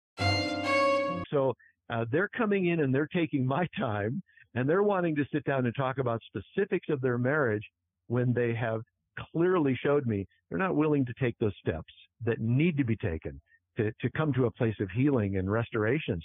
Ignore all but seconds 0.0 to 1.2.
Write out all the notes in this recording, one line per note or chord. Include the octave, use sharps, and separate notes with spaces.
G2 G3 C4 D#4 F5
C#5
F3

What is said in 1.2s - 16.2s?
So, uh, they're coming in and they're taking my time and they're wanting to sit down and talk about specifics of their marriage when they have clearly showed me they're not willing to take those steps that need to be taken to, to come to a place of healing and restoration.